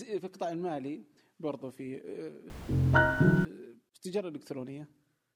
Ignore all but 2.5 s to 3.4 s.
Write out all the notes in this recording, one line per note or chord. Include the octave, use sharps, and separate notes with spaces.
F1
D#5 A#5 F6 F#6
D3 E3 F#3 E4